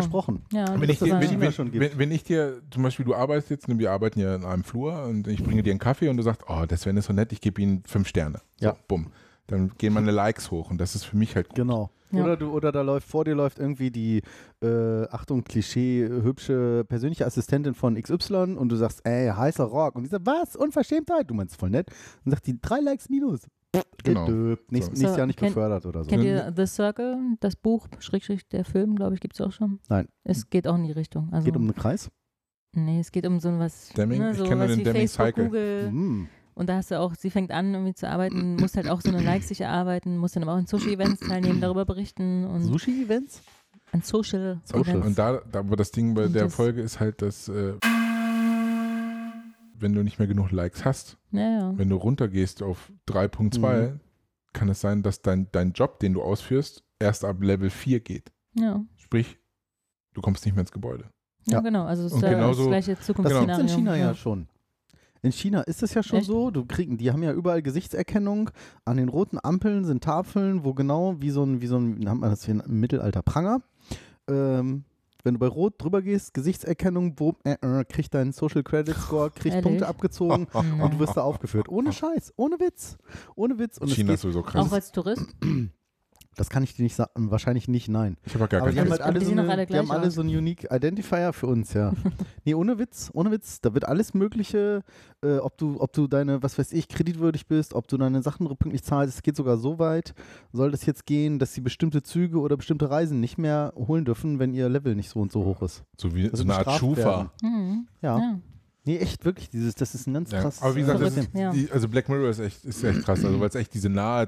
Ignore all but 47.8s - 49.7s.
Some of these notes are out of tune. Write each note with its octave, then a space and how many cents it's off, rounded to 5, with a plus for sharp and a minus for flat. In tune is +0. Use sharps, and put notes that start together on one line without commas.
A#3 -40